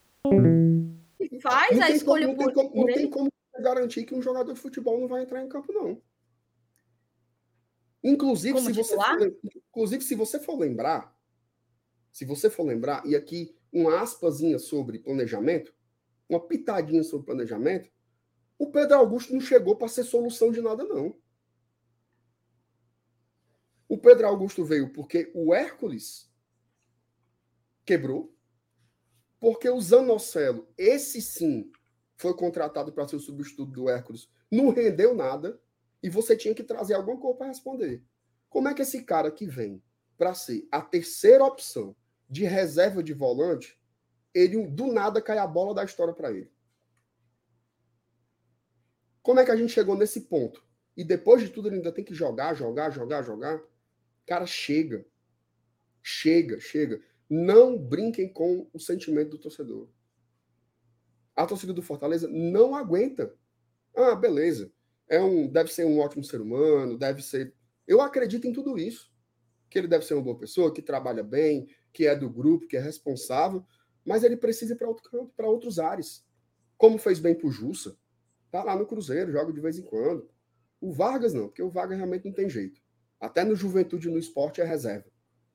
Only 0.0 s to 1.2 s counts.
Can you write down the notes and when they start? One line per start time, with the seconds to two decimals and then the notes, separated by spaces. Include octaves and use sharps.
0.25 C#4
0.31 G3
0.38 B2
0.44 E3